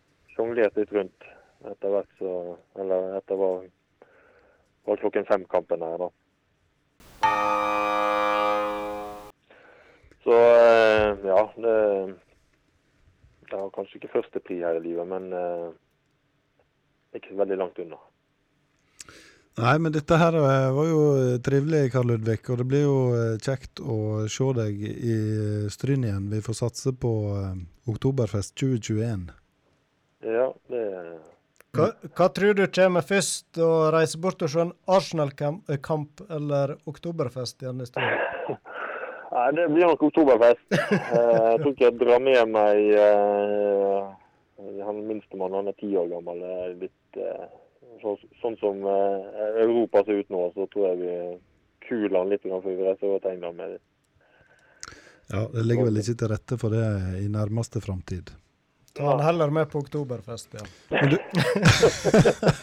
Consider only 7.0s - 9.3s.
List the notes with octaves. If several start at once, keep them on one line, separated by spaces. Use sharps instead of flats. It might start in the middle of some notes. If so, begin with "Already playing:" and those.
G#2 A5 D6 D#6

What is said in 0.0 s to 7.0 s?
sjonglert litt rundt etter hvert. Så, eller etter hva, hva klokken fem-kampen er, da.